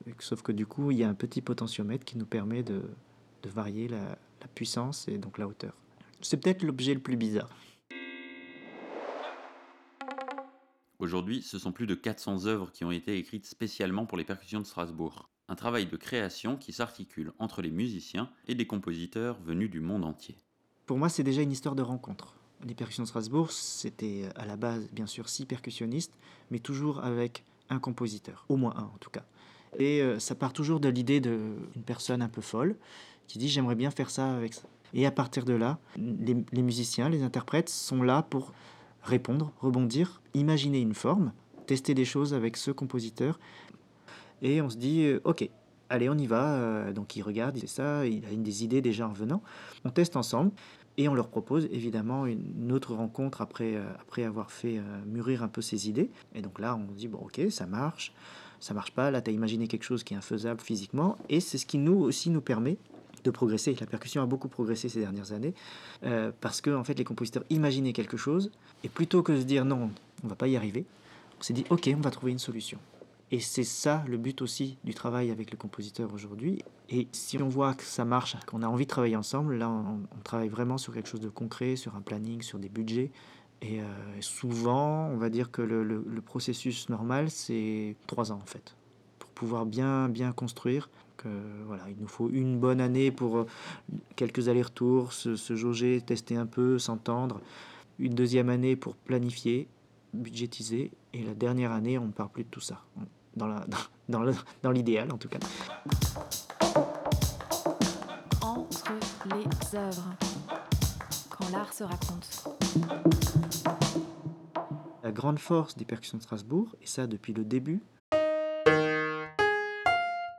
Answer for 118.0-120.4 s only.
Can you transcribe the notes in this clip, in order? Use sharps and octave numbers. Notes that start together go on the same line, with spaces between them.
D#4
D#3
G#4
F5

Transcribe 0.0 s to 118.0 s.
sauf que du coup, il y a un petit potentiomètre qui nous permet de, de varier la, la puissance et donc la hauteur. C'est peut-être l'objet le plus bizarre. Aujourd'hui, ce sont plus de 400 œuvres qui ont été écrites spécialement pour les percussions de Strasbourg. Un travail de création qui s'articule entre les musiciens et des compositeurs venus du monde entier. Pour moi, c'est déjà une histoire de rencontre. Les percussions de Strasbourg, c'était à la base, bien sûr, six percussionnistes, mais toujours avec un compositeur, au moins un en tout cas. Et euh, ça part toujours de l'idée d'une personne un peu folle qui dit j'aimerais bien faire ça avec ça. Et à partir de là, les, musiciens, les interprètes sont là pour répondre, rebondir, imaginer une forme, tester des choses avec ce compositeur. Et on se dit, euh, ok, allez, on y va. Euh, donc il regarde, c'est ça, il a une des idées déjà en venant. On teste ensemble et on leur propose évidemment une autre rencontre après, euh, avoir fait euh, mûrir un peu ses idées. Et donc là, on dit, bon, ok, ça marche, ça marche pas. Là, tu as imaginé quelque chose qui est infaisable physiquement. Et c'est ce qui nous aussi nous permet de progresser. La percussion a beaucoup progressé ces dernières années euh, parce que en fait les compositeurs imaginaient quelque chose et plutôt que de se dire non, on va pas y arriver, on s'est dit ok, on va trouver une solution. Et c'est ça le but aussi du travail avec le compositeur aujourd'hui. Et si on voit que ça marche, qu'on a envie de travailler ensemble, là on, travaille vraiment sur quelque chose de concret, sur un planning, sur des budgets. Et euh, souvent, on va dire que le processus normal, c'est trois ans en fait, pour pouvoir bien, bien construire euh, voilà, il nous faut une bonne année pour euh, quelques allers-retours, se, se, jauger, tester un peu, s'entendre. Une deuxième année pour planifier, budgétiser. Et la dernière année, on ne parle plus de tout ça. Dans, la, dans, le, dans l'idéal, en tout cas. Entre les œuvres. Quand l'art se raconte. La grande force des percussions de Strasbourg, et ça depuis le début